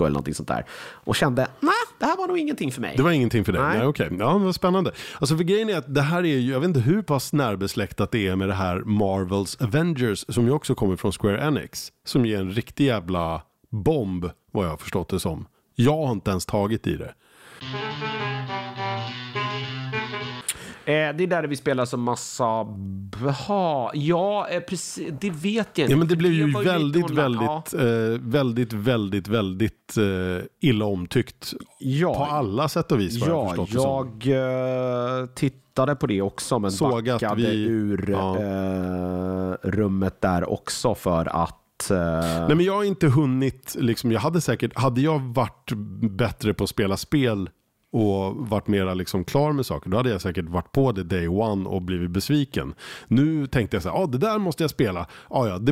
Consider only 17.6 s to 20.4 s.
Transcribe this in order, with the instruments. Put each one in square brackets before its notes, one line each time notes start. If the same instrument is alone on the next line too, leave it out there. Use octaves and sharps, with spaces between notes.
[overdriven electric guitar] C3
[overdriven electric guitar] C#3 [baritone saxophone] G#3
[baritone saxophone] A3
[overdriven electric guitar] D3
[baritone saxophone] A3
[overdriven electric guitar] C#3
[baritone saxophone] A3
[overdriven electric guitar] C3 [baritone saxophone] G#3
[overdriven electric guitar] B2 [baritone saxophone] G3
[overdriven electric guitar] A#2 [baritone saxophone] G3
[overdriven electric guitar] A#2
B2
[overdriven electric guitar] C3 [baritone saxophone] G#3
[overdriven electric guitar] B2
C3
C3
[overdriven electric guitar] B2 [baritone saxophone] A3
[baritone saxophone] G#3
[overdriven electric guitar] B2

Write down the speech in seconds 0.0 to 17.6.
eller någonting sånt där. Och kände, nej, det här var nog ingenting för mig. Det var ingenting för dig? Nej. Okej. Ja, men vad spännande. Alltså för grejen är att det här är ju, jag vet inte hur pass närbesläktat det är med det här Marvels Avengers, som ju också kommer från Square Enix. Som är en riktig jävla bomb, vad jag har förstått det som. Jag har inte ens tagit i det.